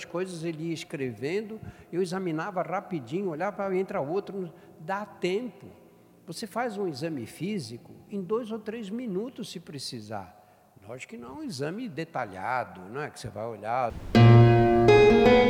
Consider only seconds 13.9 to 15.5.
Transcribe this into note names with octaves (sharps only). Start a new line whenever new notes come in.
A#2
G#4
A#3
B3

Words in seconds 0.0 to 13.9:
coisas, ele ia escrevendo, eu examinava rapidinho, olhava, entra outro, dá tempo. Você faz um exame físico em dois ou três minutos, se precisar. Lógico que não é um exame detalhado, não é que você vai olhar